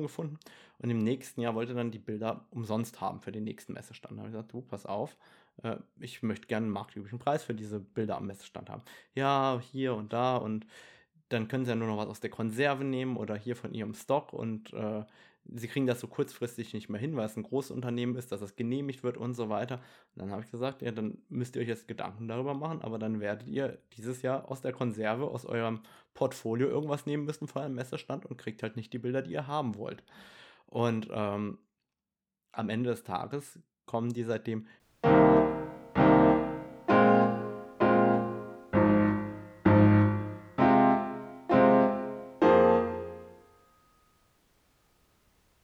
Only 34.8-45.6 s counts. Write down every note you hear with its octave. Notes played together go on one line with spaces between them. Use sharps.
C2 C3 D#3 A#3
C2 C3 D#3 A#3
A#2 G#3 C4 F4
A#2 G#3 C4 F4
G#1 G#2 F3
G#1 G#2 F3
C3 G#3 C4 F4
C3 G#3 C4 F4
F2 F3 A#3 G#4 C5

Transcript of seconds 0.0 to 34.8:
gefunden. Und im nächsten Jahr wollte er dann die Bilder umsonst haben für den nächsten Messestand. Da habe ich gesagt, du, pass auf, äh, ich möchte gerne einen marktüblichen Preis für diese Bilder am Messestand haben. Ja, hier und da und dann können sie ja nur noch was aus der Konserve nehmen oder hier von ihrem Stock und äh, sie kriegen das so kurzfristig nicht mehr hin, weil es ein großes Unternehmen ist, dass das genehmigt wird und so weiter. Und dann habe ich gesagt, ja, dann müsst ihr euch jetzt Gedanken darüber machen, aber dann werdet ihr dieses Jahr aus der Konserve, aus eurem Portfolio irgendwas nehmen müssen vor einem Messestand und kriegt halt nicht die Bilder, die ihr haben wollt. Und ähm, am Ende des Tages kommen die seitdem